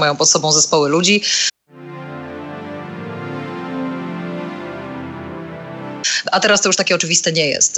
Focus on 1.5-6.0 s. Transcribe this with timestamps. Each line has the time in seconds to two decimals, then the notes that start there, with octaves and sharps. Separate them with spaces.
1.66 D3 F3 C4 F4
2.02 F2 D3 A3 D4
2.37 G2 D3 G3 D4
2.72 A2 F3 A#3 F4
3.08 D3 F3 C4 F4 A4
3.43 C3 G3 C4
3.78 F3 A3 D4
4.14 E3 G3 D4 F4
4.49 E2 C3 G3
4.84 F2 C3 E3
5.19 G2 E3 A3
5.55 C3 G3 D4 A4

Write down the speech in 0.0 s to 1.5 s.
mają pod sobą zespoły ludzi,